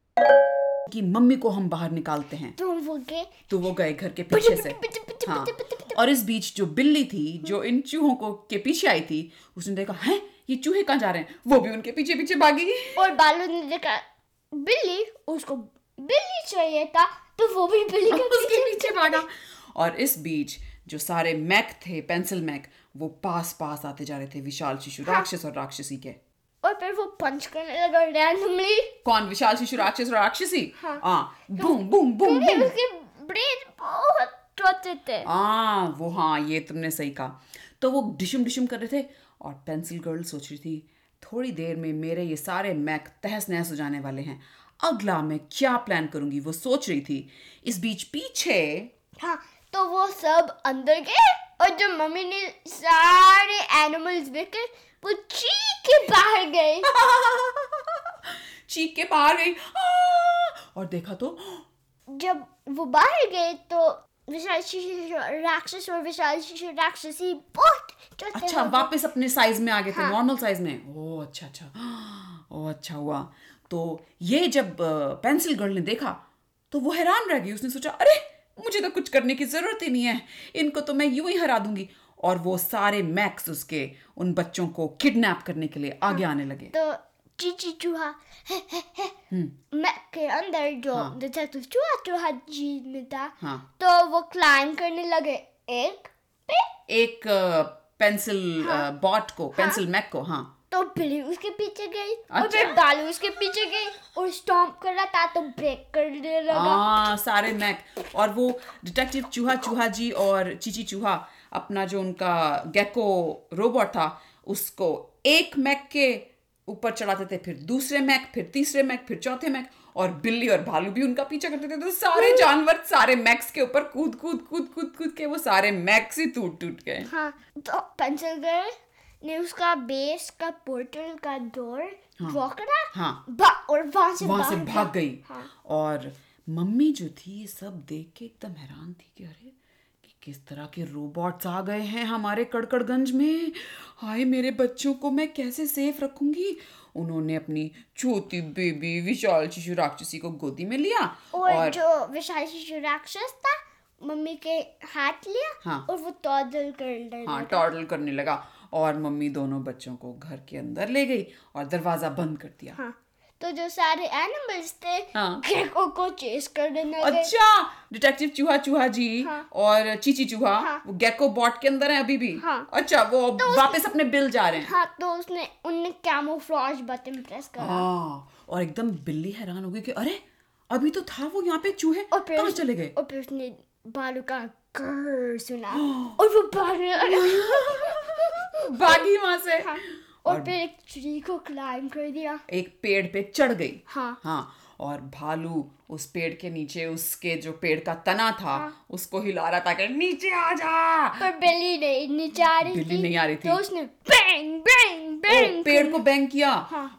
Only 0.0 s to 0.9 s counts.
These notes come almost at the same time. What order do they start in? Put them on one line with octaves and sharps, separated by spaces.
F5 D5 G#5 C#5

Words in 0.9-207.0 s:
की मम्मी को हम बाहर निकालते हैं। तुम वो गए। तो वो गए घर के पीछे से। हाँ। और इस बीच जो बिल्ली थी जो इन चूहों को के पीछे आई थी उसने देखा है ये चूहे कहाँ जा रहे हैं? वो भी उनके पीछे पीछे भागी। और बालू ने देखा बिल्ली उसको बिल्ली चाहिए था तो वो भी बिल्ली के उसके पीछे। पीछे भागा। और इस बीच जो सारे मैक थे पेंसिल मैक वो पास पास आते जा रहे थे विशाल शिशु राक्षस और राक्षसी के। और फिर वो पंच करने लगा रैंडमली कौन? विशाल शिशु राक्षस और राक्षसी? हाँ। हाँ। Boom boom boom boom. उसके ब्रेन बहुत छोटे थे। हाँ वो हाँ ये तुमने सही कहा। तो वो डिशुम डिशुम कर रहे थे और पेंसिल गर्ल सोच रही थी थोड़ी देर में मेरे ये सारे मैक तहस नहस हो जाने वाले हैं। अगला मैं क्या प्लान करूँगी वो सोच रही थी। इस बीच पीछे हाँ तो वो सब अंदर गए और जब मम्मी ने सारे एनिमल्स देखे वो चीख के बाहर गए चीख के बाहर गई। और देखा तो जब वो बाहर गए तो विशाल राक्षस और विशाल शिशु राक्षसी बहुत अच्छा हो वापस अपने साइज़ में आ गए थे हाँ। नॉर्मल साइज़ में। ओ अच्छा अच्छा। ओ अच्छा हुआ। तो ये जब पेंसिल गर्ल ने देखा तो वो हैरान रह गई। उसने सोचा अरे मुझे तो कुछ करने की ज़रूरत ही नहीं है। इनको तो मैं यूँ ही हरा दूँगी। और वो सारे मैक्स उसके उन बच्चों को किडनैप करने के लिए आगे आने लगे। तो चीची चूहा मैक के अंदर जो हाँ। डिटेक्टिव चूहा चूहा जी था हाँ। तो वो क्लाइम करने लगे एक पे। एक पेंसिल बॉट को पेंसिल मैक को हाँ। तो बिल्ली उसके पीछे गई और अच्छा। फिर बालू उसके पीछे गई और स्टॉम्प कर रहा था तो ब्रेक करने लगा। हाँ सारे मैक और वो डिटेक्टिव चूहा चूहा जी और चीची चूहा अपना जो उनका गेको रोबोट था उसको एक मैक के ऊपर चढ़ाते थे फिर दूसरे मैक फिर तीसरे मैक फिर चौथे मैक और बिल्ली और भालू भी उनका पीछा करते थे। तो सारे जानवर सारे मैक्स के ऊपर कूद कूद कूद कूद कूद के वो सारे मैक्स ही टूट टूट गए। हाँ तो पेंसिल गर्ल ने उसका बेस का पोर्टल का डोर ड्रॉ करा हाँ। बा- और वहाँ से वहाँ से भाग गई। हाँ। और मम्मी जो थी ये सब देख के एकदम हैरान थी कि अरे कि किस तरह के रोबोट्स आ गए हैं हमारे कड़कड़गंज में। हाय मेरे बच्चों को मैं कैसे सेफ़ रखूँगी? उन्होंने अपनी छोटी बेबी विशाल शिशु राक्षसी को गोदी में लिया और, और जो विशाल शिशु राक्षस था मम्मी के हाथ लिया हाँ। और वो टॉडल कर हाँ टॉडल करने लगा। और मम्मी दोनों बच्चों को घर के अंदर ले गई और दरवाज़ा बंद कर दिया हाँ तो जो सारे एनिमल्स थे हाँ। गेको को चेस करने लगे अच्छा डिटेक्टिव चूहा चूहा जी हाँ। और चीची चूहा हाँ। वो गेको बॉट के अंदर है अभी भी हाँ। अच्छा वो अब वापस अपने बिल जा रहे हैं हाँ तो उसने उनने कैमोफ्लेज बटन प्रेस करा हाँ और एकदम बिल्ली हैरान हो गई कि अरे अभी तो था वो यहाँ पे चूहे कहाँ चले गए और फिर उसने बालू का सुना और वो लगा भागी वहाँ से हाँ, और फिर एक ट्री को क्लाइम कर दिया एक पेड़ पे चढ़ गई हाँ। हाँ और भालू उस पेड़ के नीचे उसके जो पेड़ का तना था हाँ। उसको हिला रहा था कि नीचे आ जा पर बिल्ली नहीं नीचे आ रही बिल्ली थी नहीं आ रही थी। तो उसने बैंग बैंग ओ, बैंग पेड़ को बैंग किया हाँ।